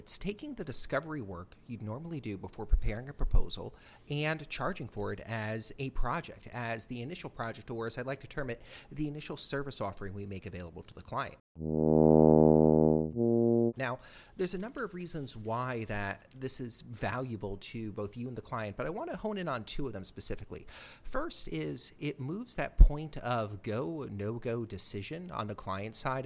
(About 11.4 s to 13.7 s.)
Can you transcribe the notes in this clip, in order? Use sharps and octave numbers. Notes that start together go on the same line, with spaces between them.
D#2
A#2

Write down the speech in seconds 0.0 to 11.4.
It's taking the discovery work you'd normally do before preparing a proposal and charging for it as a project, as the initial project, or as I'd like to term it, the initial service offering we make available to the client.